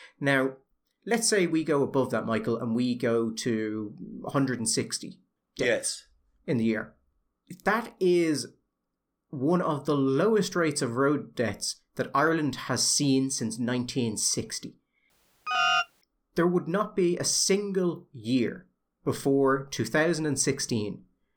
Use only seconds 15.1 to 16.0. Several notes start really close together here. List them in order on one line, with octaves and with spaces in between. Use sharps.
D#6 F#5 F5 F6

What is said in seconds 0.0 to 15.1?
Now, let's say we go above that, Michael, and we go to 160 yes. in the year. That is one of the lowest rates of road deaths that Ireland has seen since 1960.